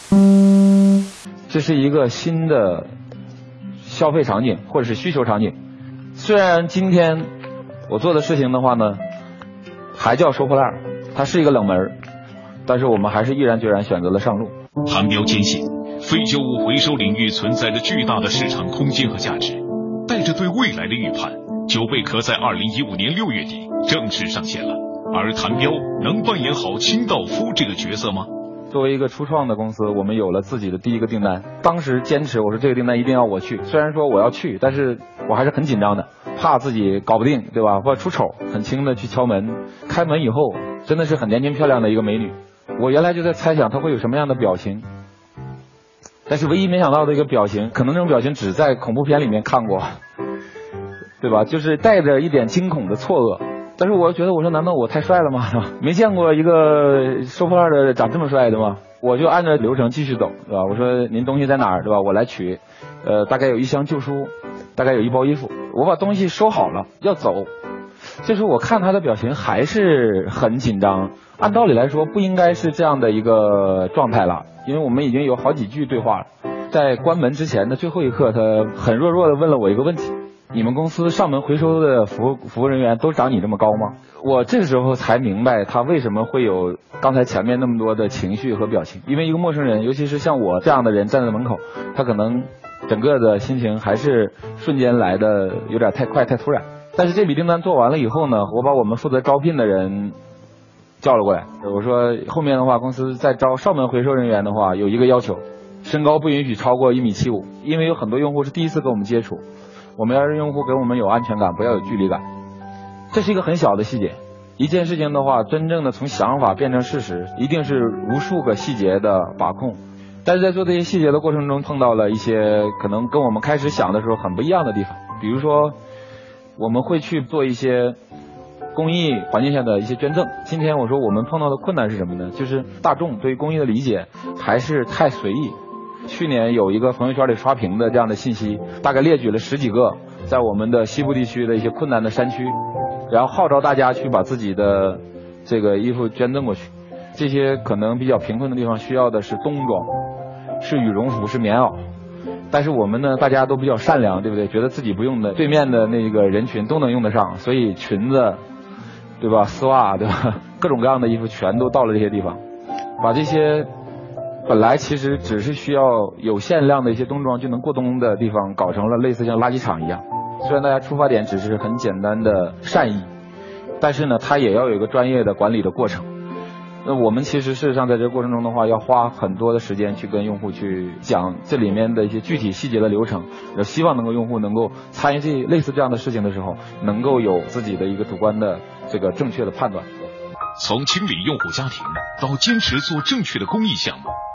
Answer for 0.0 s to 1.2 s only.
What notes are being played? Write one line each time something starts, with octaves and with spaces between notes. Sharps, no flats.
G3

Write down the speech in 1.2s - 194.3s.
这是一个新的消费场景或者是需求场景。虽然今天我做的事情的话呢，还叫收破烂。它是一个冷门，但是我们还是毅然决然选择了上路。韩彪坚信，废旧物回收领域存在着巨大的市场空间和价值。带着对未来的预判，九贝壳在二零一五年六月底正式上线了。而谭彪能扮演好清道夫这个角色吗？作为一个初创的公司，我们有了自己的第一个订单。当时坚持，我说这个订单一定要我去。虽然说我要去，但是我还是很紧张的，怕自己搞不定，对吧？或者出丑，很轻的去敲门。开门以后。真的是很年轻漂亮的一个美女，我原来就在猜想她会有什么样的表情，但是唯一没想到的一个表情，可能那种表情只在恐怖片里面看过，对吧？就是带着一点惊恐的错愕。但是我觉得，我说难道我太帅了吗？没见过一个收破烂的长这么帅的吗？我就按照流程继续走，是吧？我说您东西在哪儿，对吧？我来取。呃，大概有一箱旧书，大概有一包衣服，我把东西收好了，要走。就是我看他的表情还是很紧张，按道理来说不应该是这样的一个状态了，因为我们已经有好几句对话了。在关门之前的最后一刻，他很弱弱的问了我一个问题：你们公司上门回收的服务服务人员都长你这么高吗？我这个时候才明白他为什么会有刚才前面那么多的情绪和表情，因为一个陌生人，尤其是像我这样的人站在门口，他可能整个的心情还是瞬间来的有点太快太突然。但是这笔订单做完了以后呢，我把我们负责招聘的人叫了过来。我说后面的话，公司在招上门回收人员的话，有一个要求，身高不允许超过一米七五，因为有很多用户是第一次跟我们接触，我们要让用户给我们有安全感，不要有距离感。这是一个很小的细节，一件事情的话，真正的从想法变成事实，一定是无数个细节的把控。但是在做这些细节的过程中，碰到了一些可能跟我们开始想的时候很不一样的地方。比如说，我们会去做一些公益环境下的一些捐赠。今天我说我们碰到的困难是什么呢？就是大众对公益的理解还是太随意。去年有一个朋友圈里刷屏的这样的信息，大概列举了十几个在我们的西部地区的一些困难的山区，然后号召大家去把自己的这个衣服捐赠过去。这些可能比较贫困的地方需要的是冬装，是羽绒服，是棉袄。但是我们呢，大家都比较善良，对不对？觉得自己不用的，对面的那个人群都能用得上，所以裙子，对吧？丝袜，对吧？各种各样的衣服全都到了这些地方，把这些。本来其实只是需要有限量的一些冬装就能过冬的地方，搞成了类似像垃圾场一样。虽然大家出发点只是很简单的善意，但是呢，它也要有一个专业的管理的过程。那我们其实事实上在这个过程中的话，要花很多的时间去跟用户去讲这里面的一些具体细节的流程，希望能够用户能够参与这类似这样的事情的时候，能够有自己的一个主观的这个正确的判断。从清理用户家庭到坚持做正确的公益项目。